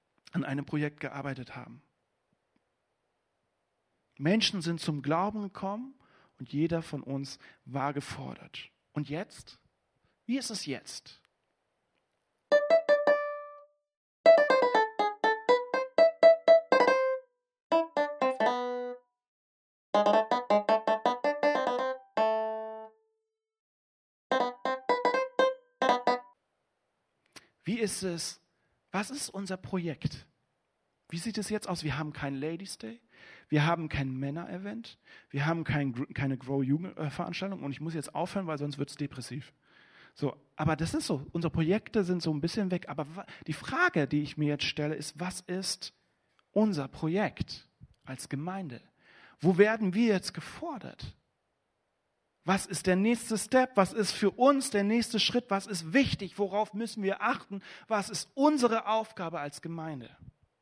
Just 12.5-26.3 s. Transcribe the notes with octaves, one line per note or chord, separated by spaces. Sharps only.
D5
E5
D5
D5
E5
D5
C5
B4
A4
G#4
A4
B4
C5
E5
E5
E5
C5
B4
C5
E4
D4
C4
A3
B3
G#3
G#3
A3
B3
G#3
A3
A3
B3
D4
D4
C4
B3
C4
A3
C4
B3
C4
B4
B4
C5
C5
C4
B3
B3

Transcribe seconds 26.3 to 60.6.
Wie ist es? Was ist unser Projekt? Wie sieht es jetzt aus? Wir haben kein Ladies Day. Wir haben kein Männer-Event. Wir haben kein, keine Grow-Jugend-Veranstaltung. Und ich muss jetzt aufhören, weil sonst wird es depressiv. So, aber das ist so. Unsere Projekte sind so ein bisschen weg. Aber die Frage, die ich mir jetzt stelle, ist, was ist unser Projekt als Gemeinde? Wo werden wir jetzt gefordert? Was ist der nächste Step? Was ist für uns der nächste Schritt? Was ist wichtig? Worauf müssen wir achten? Was ist unsere Aufgabe als Gemeinde?